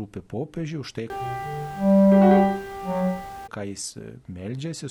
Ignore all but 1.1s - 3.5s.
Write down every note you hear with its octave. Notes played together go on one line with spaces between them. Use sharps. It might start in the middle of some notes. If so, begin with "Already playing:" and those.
Already playing: G4
B2
D3
G3
G4
F#4
G4
F#3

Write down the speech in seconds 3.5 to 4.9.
ką jis meldžiasi,